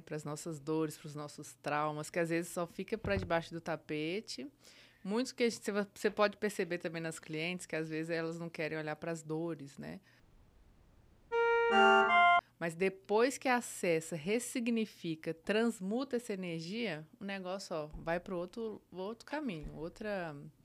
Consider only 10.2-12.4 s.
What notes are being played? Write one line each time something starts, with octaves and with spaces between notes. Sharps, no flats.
A#4
A3 G4 F6
F5 C6